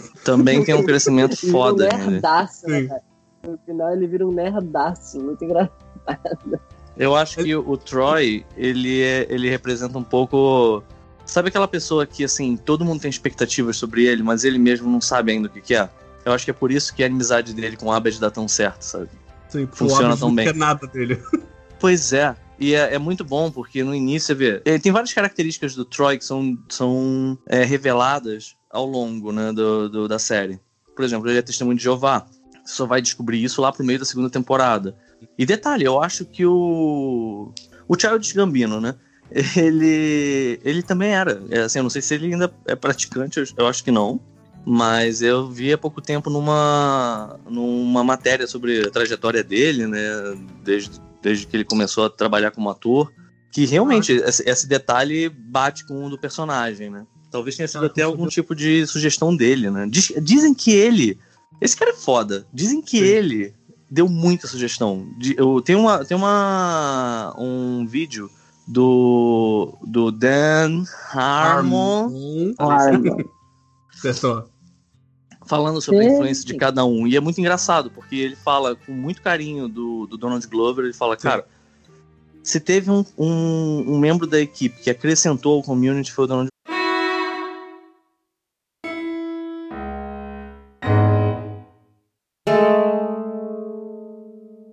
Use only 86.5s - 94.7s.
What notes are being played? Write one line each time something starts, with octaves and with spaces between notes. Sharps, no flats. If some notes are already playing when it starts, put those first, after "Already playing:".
E4 F#4
E4 C#7
C#2
E2 G#2 B3 C4 D#5 A#6
G#3 A3 A4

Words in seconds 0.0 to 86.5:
Também tem um crescimento Ele vira foda um nele. nerdaço, né, cara? No final ele vira um nerdaço, muito engraçado. Eu acho que o, Troy, ele, é, ele representa um pouco. Sabe aquela pessoa que, assim, todo mundo tem expectativas sobre ele, mas ele mesmo não sabe ainda o que, que é? Eu acho que é por isso que a amizade dele com o Abed dá tão certo, sabe? Assim, Funciona tão não bem. quer nada dele. Pois é. E é, é muito bom, porque no início você vê. Tem várias características do Troy que são, são é, reveladas ao longo né, do, do- da série. Por exemplo, ele é testemunho de Jeová. Você só vai descobrir isso lá pro meio da segunda temporada. E detalhe, eu acho que o. O Childish Gambino, né? Ele. Ele também era. É, assim, eu não sei se ele ainda é praticante, eu, eu acho que não. Mas eu vi há pouco tempo numa, numa matéria sobre a trajetória dele, né? Desde, desde que ele começou a trabalhar como ator. Que realmente esse, esse detalhe bate com o do personagem, né? Talvez tenha sido Ah, até algum tipo de sugestão dele, né? Diz- dizem que ele. Esse cara é foda. Dizem que Sim. ele deu muita sugestão. De, eu, tem uma, tem uma, um vídeo do, do Dan Harmon. Acertou. falando sobre a Sim. influência de cada um. E é muito engraçado, porque ele fala com muito carinho do, do Donald Glover, ele fala, cara, se teve um, um, um membro da equipe que acrescentou ao community foi o Donald